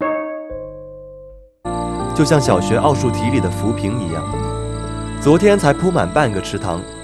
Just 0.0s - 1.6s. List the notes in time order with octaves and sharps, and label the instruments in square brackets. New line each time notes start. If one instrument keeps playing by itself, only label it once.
[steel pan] D#4 C#5
[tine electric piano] G1 C5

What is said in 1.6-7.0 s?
就像小学奥数题里的浮萍一样，昨天才铺满半个池塘，